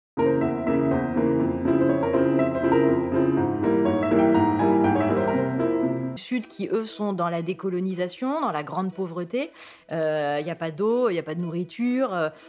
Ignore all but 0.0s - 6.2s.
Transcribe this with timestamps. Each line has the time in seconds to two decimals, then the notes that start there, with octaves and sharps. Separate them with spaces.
0.17 C#3 E3 A#3 A#4
0.26 C5
0.41 E2 E5
0.67 C#3 E3 A#3 E5
0.91 E2 C5
1.15 C#3 E3 A#3
1.40 F2
1.65 C#3 F3 C4 E4
1.81 C5
1.89 F2 C#5
2.03 A#4
2.13 C#3 F3 C4 E4 C5
2.38 F2 E5
2.55 C5
2.63 C#3 F3 C4 E4
2.72 A#4
2.88 F2
3.12 C#3 F3 C4 E4
3.37 G#2
3.62 E3 G3 A#3 E4
3.85 G#2 C#5
4.03 E5
4.11 E3 G3 A#3 E4
4.19 G5
4.34 G#2 A#5
4.59 E3 G3 A#3 E4 G#5
4.84 G#2 G5
4.95 C#5
5.00 E5
5.09 E3 G3 A#3 E4
5.17 C5
5.27 A#4
5.33 C3 C5
5.58 F3 A#3 E4
5.83 C3